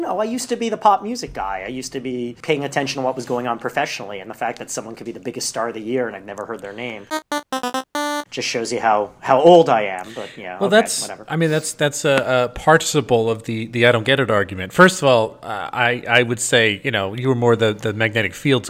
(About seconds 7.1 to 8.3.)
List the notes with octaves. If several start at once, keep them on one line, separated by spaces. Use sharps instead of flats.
D#4
D4
C4
B3
C4
D4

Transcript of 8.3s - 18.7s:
just shows you how how old I am. But yeah, well, okay, that's whatever. I mean, that's that's a, a participle of the the I don't get it argument. First of all, uh, I I would say you know, you were more the, the magnetic fields